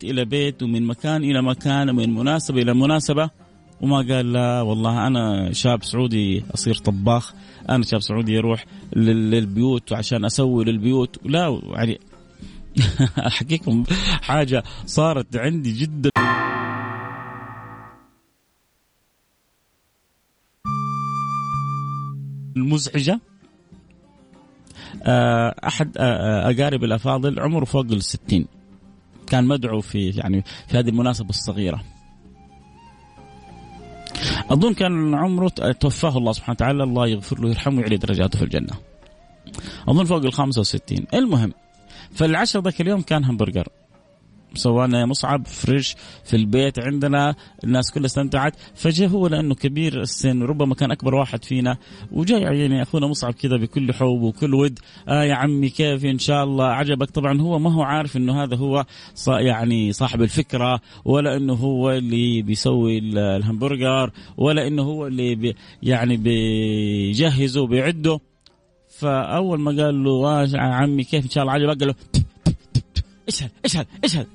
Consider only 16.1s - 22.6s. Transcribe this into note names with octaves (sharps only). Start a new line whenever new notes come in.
A1 B2 C6 A6
C#3 G#3 D6
C#3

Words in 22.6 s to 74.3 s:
مزعجة. آه، أحد آه، آه، أقارب الأفاضل عمره فوق الستين. كان مدعو في يعني في هذه المناسبة الصغيرة. أظن كان عمره توفاه الله سبحانه وتعالى الله يغفر له ويرحمه ويعلي درجاته في الجنة. أظن فوق ال 65 المهم فالعشاء ذاك اليوم كان همبرجر. سوانا مصعب fresh في البيت عندنا. الناس كلها استمتعت. فجاء هو لأنه كبير السن ربما كان أكبر واحد فينا. وجاي يعني أخونا مصعب كذا بكل حب وكل ود. آه يا عمي كيف؟ إن شاء الله. عجبك؟ طبعا هو ما هو عارف إنه هذا هو يعني صاحب الفكرة ولا إنه هو اللي بيسوي الهمبرجر ولا إنه هو اللي بي يعني بيجهزه بيعده فأول ما قال له آه عمي كيف؟ إن شاء الله عجبك؟ قال له إيش هذا